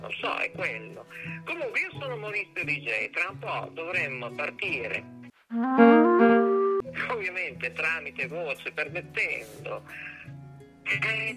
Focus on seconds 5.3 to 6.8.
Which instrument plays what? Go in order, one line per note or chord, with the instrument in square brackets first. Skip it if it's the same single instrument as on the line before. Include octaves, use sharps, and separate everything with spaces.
[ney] A#3
C4
[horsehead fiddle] A#3 [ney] C#4
[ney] D#4
F4
[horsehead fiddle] A#3 [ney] G4